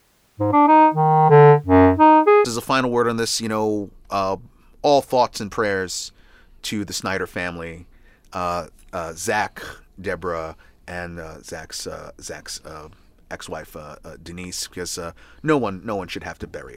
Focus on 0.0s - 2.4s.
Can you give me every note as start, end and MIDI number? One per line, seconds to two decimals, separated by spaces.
0.40 0.50 44
0.52 0.64 62
0.68 0.88 63
0.94 1.27 51
1.30 1.53 50
1.66 1.91 42
1.99 2.20 63
2.27 2.42 68